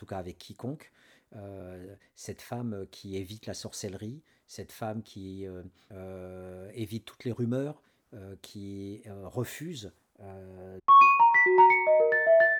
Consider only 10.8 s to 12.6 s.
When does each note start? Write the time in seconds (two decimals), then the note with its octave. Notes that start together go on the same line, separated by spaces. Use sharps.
10.88 C#6
11.01 D#7
11.20 A#5
11.34 B6
11.46 F#4
11.58 A#5
11.70 C#7
11.87 D#5
12.00 A#4
12.12 A6
12.27 E5
12.40 A6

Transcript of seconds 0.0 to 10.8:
cas avec quiconque, cette femme qui évite la sorcellerie, cette femme qui évite toutes les rumeurs, euh, qui euh, refuse euh,